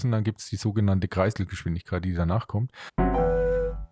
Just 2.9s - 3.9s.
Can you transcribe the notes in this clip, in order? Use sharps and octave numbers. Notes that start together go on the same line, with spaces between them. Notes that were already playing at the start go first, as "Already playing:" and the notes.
G1 C3 F#3 C#4
E2 B4 G5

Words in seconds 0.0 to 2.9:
Und dann gibt es die sogenannte Kreiselgeschwindigkeit, die danach kommt.